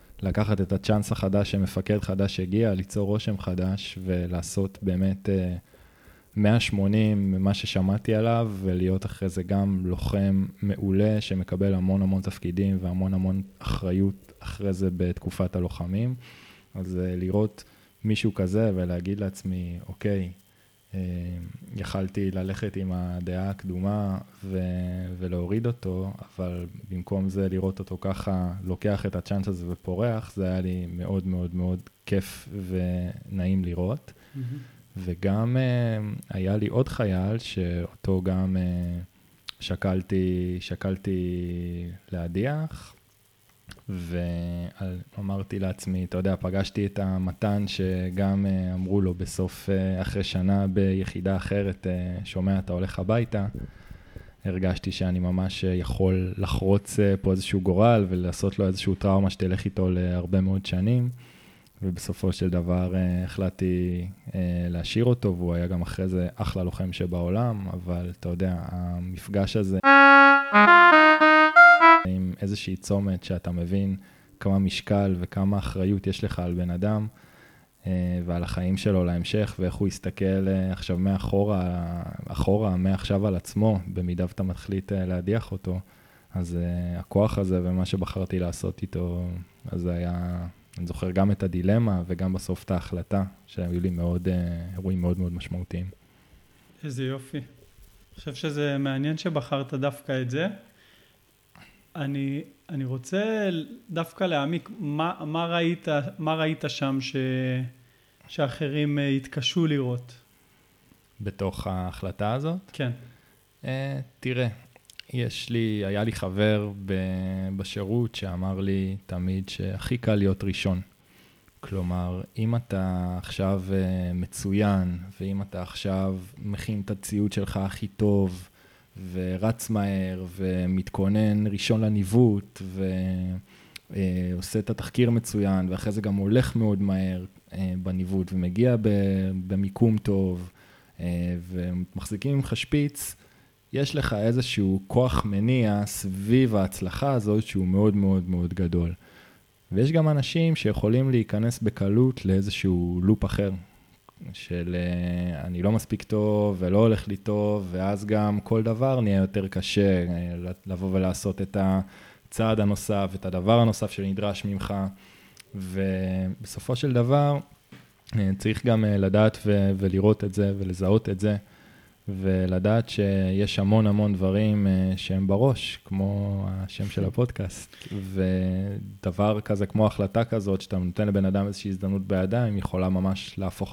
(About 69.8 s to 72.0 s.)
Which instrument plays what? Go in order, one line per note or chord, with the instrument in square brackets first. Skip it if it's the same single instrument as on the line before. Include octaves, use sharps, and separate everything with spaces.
[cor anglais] C#4
G#3
F4
D#4
D#4
F5
E4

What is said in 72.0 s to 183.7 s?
עם איזושהי צומת שאתה מבין, כמה משקל וכמה אחריות יש לך על בן אדם אה, ועל החיים שלו להמשך, ואיך הוא יסתכל אה, עכשיו מאחורה, אחורה, מעכשיו על עצמו, במידה ואתה מחליט אה, להדיח אותו. אז הכוח הזה ומה שבחרתי לעשות איתו, אז זה היה, אני זוכר גם את הדילמה וגם בסוף את ההחלטה, שהיו לי מאוד, אירועים מאוד מאוד משמעותיים. איזה יופי. אני חושב שזה מעניין שבחרת דווקא את זה. אני, אני רוצה דווקא להעמיק, מה, מה, ראית, מה ראית שם ש, שאחרים אה, התקשו לראות? בתוך ההחלטה הזאת? כן. Uh, תראה, יש לי, היה לי חבר ב, בשירות שאמר לי תמיד שהכי קל להיות ראשון. כלומר, אם אתה עכשיו uh, מצוין, ואם אתה עכשיו מכין את הציוד שלך הכי טוב, ורץ מהר, ומתכונן ראשון לניווט, ועושה את התחקיר מצוין, ואחרי זה גם הולך מאוד מהר אה, בניווט, ומגיע במיקום טוב, אה, ומחזיקים ממך שפיץ, יש לך איזשהו כוח מניע סביב ההצלחה הזאת שהוא מאוד מאוד מאוד גדול. ויש גם אנשים שיכולים להיכנס בקלות לאיזשהו לופ אחר, של אה, אני לא מספיק טוב ולא הולך לי טוב, ואז גם כל דבר נהיה יותר קשה אה, לבוא ולעשות את הצעד הנוסף, את הדבר הנוסף שנדרש ממך, ובסופו של דבר אה, צריך גם לדעת ולראות את זה ולזהות את זה. ולדעת שיש המון המון דברים אה, שהם בראש, כמו השם של הפודקאסט, ודבר כזה כמו החלטה כזאת, שאתה נותן לבן אדם איזושהי הזדמנות בידיים, יכולה ממש להפוך